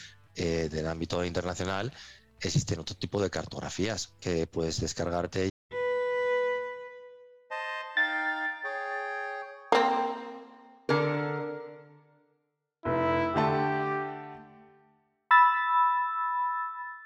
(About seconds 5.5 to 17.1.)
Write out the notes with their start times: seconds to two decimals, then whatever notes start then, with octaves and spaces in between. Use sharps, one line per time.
5.72 B4
7.51 C5 D#5 A5
7.97 D#4 F5 G5 A6
8.64 G#4 C#5 G5
9.72 A#3 C4
10.89 D3 A#4
12.85 F1 E4
13.36 D3 A3 G4 A5
15.31 B5 E6 A6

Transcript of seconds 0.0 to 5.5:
eh, del ámbito internacional, existen otro tipo de cartografías que puedes descargarte